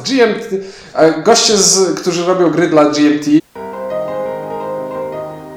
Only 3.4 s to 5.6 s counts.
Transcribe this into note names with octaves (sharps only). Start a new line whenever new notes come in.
C2 A#4
C2 C5
D#3 D#5
G#3 C5
D#3 A#4
G#3
A#4
D#3 C5
C3
C5
D#2 A#4
D#3 D#5
D#3